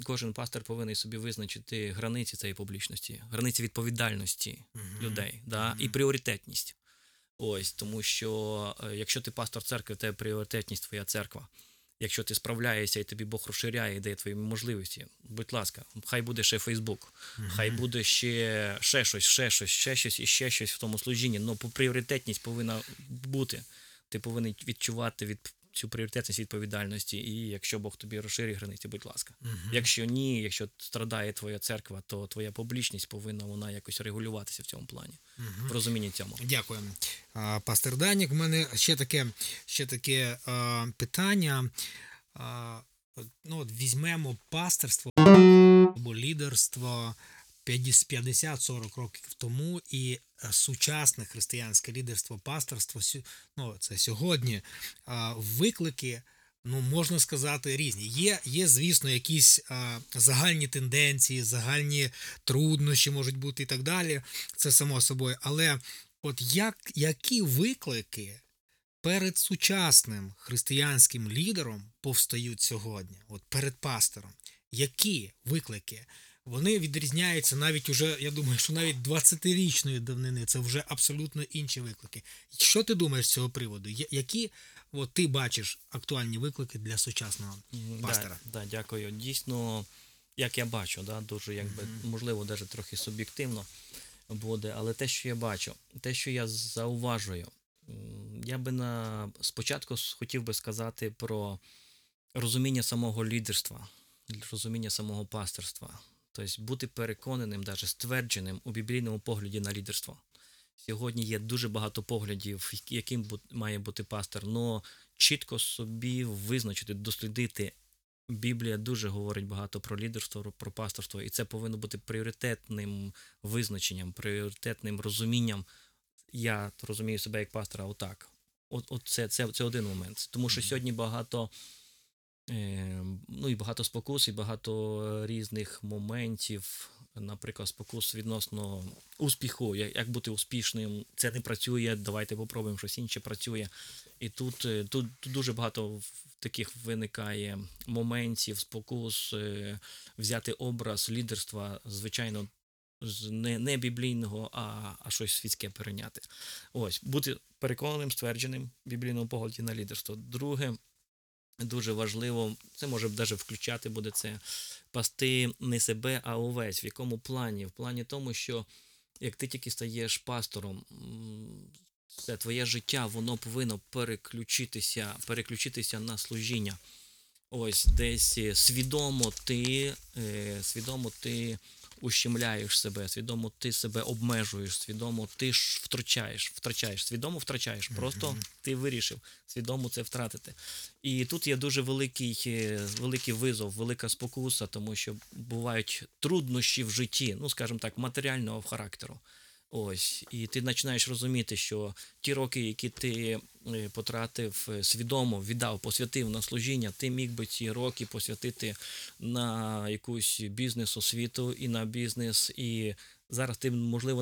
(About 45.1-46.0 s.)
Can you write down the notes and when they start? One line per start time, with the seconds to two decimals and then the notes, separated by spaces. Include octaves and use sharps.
45.18 D#3
45.26 G3
45.34 F#3